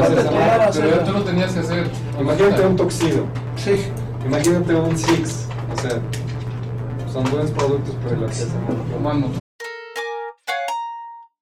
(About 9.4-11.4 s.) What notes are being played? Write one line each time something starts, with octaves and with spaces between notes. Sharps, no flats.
A4 A#4
A#4 G#5 D6
C#5 F5 F#5 G#5
A#5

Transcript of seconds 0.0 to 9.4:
lo pero Pero tú lo tenías que hacer. Imagínate un tuxedo. Sí. Imagínate un Six. O sea, son buenos productos, pero lo que hacen. Mano, tú